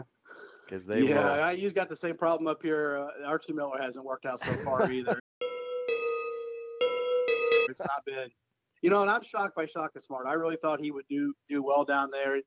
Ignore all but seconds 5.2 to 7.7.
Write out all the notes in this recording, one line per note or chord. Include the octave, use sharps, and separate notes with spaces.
B4
A#4
B4
A#4
A#4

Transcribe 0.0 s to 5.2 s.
because they yeah, will. I, you got the same problem up here. Uh, Archie Miller hasn't worked out so far either.